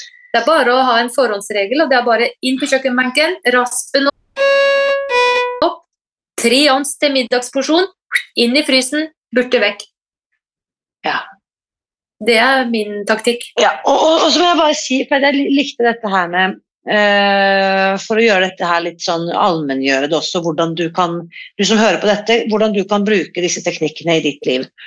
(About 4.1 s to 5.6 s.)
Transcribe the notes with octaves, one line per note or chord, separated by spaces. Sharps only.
C#5
B4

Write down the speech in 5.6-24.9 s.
opp, tre ons til middagsporsjon, inn i frysen, burte vekk. Ja. Det er min taktikk. Ja, og, og, og, så må jeg bare si, for jeg likte dette her med uh, For å gjøre dette her litt sånn allmenngjøre det også, hvordan du kan, du som hører på dette, hvordan du kan bruke disse teknikkene i ditt liv.